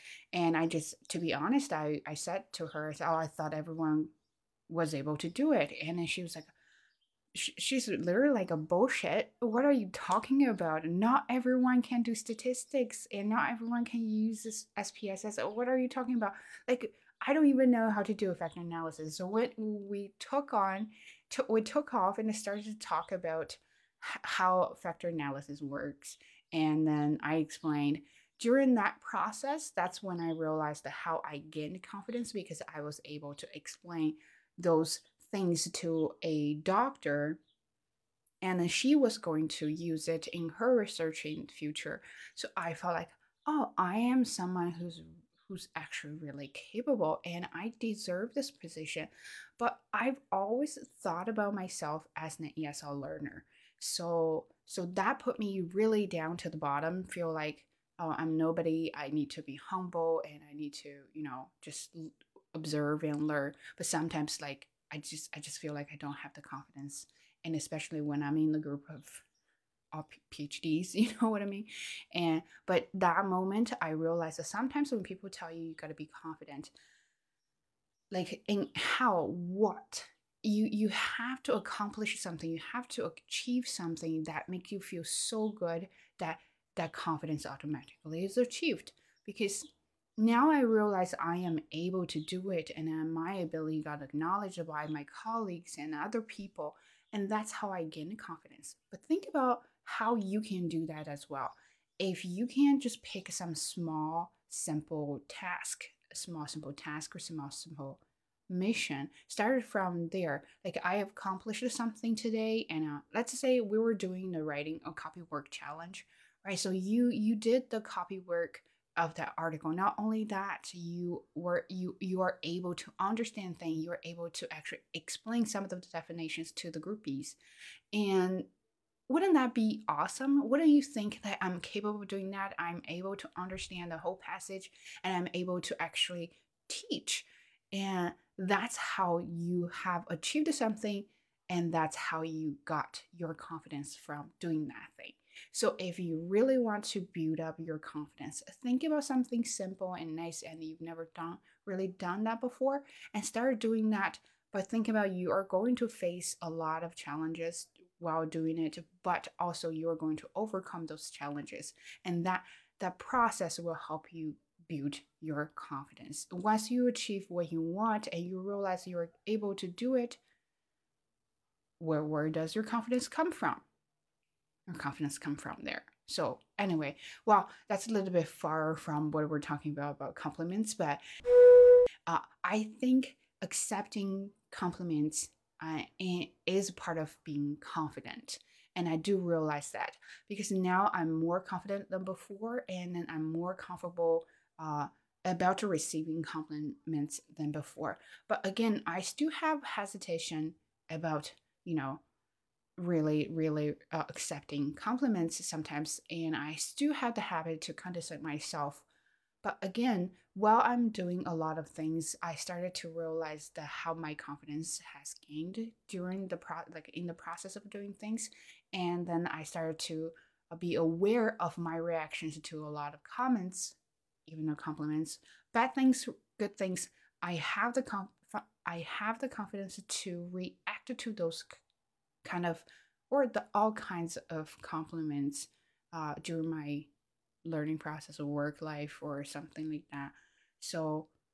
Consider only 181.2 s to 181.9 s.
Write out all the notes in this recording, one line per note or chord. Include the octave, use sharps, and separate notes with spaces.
B4